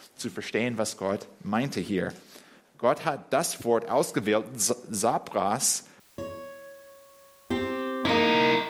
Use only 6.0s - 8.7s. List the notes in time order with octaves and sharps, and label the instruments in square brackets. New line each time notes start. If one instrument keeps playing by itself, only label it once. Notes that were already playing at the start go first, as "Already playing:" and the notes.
[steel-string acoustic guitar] C#5
C4 G4
[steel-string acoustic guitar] A#3 D#4 [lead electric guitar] E4 A#4